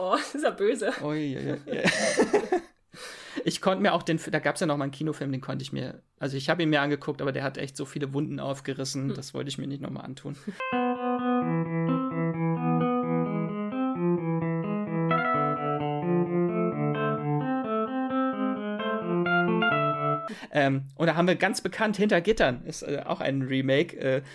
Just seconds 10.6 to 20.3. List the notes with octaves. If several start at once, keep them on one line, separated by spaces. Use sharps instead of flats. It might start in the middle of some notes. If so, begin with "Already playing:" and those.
Already playing: C5
B3
B3
B3
E3
E3
C4
E3
E3
B3
B3
E3
G#3
G#3
C4
F3
E3
E3
G#3
E3
B3 E5
F5
E5
D3
D3
D3
F3
F3
A3
D3
A3 C5
D3
C4
A3
C4
C4
G#3
G#3
A3 C5
F3
F3 F5
A3
F5
D3 E5
D3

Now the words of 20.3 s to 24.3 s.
ähm, und da haben wir ganz bekannt Hinter Gittern, ist äh, auch ein Remake, äh,